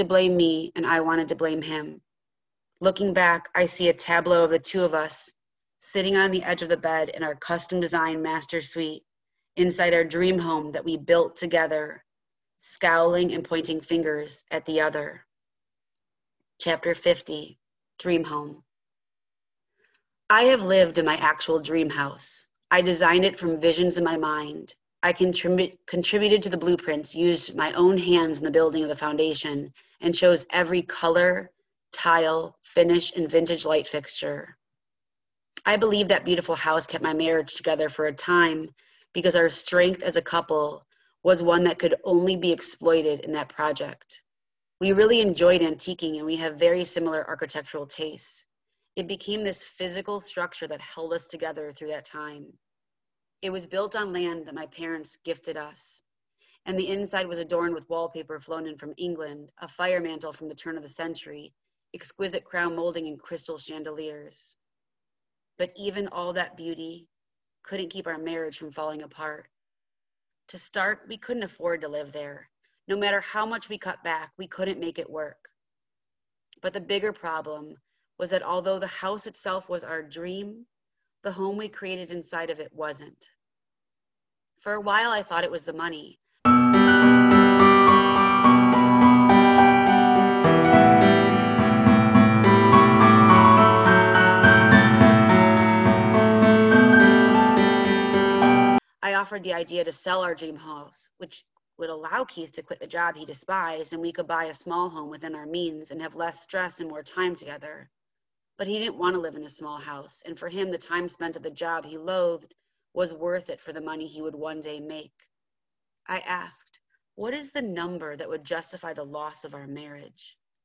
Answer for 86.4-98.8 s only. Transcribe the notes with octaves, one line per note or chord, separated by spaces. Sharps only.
B2 E6
G3
F#6
B2
G3 E6
G3 D6
G3 C#6
G3 D6
B2 C#6
B2 B5
B2 B5
G3 G5
B2 G5
G3 F#5
G3
E3
F#5
A2 E5
G3
G3
A2
A2
A2
G3 B5
A2 C#6
A2 D6
F#3 C#6
B5
C#6
A3 E6
F#3 G6
F#3 F#6
A2 G6
A2 A6
A2
F#3
F#3
A2
A3
A3
B2 G6
G6
G3
G3
A5
G3
G3
G3
B2 G5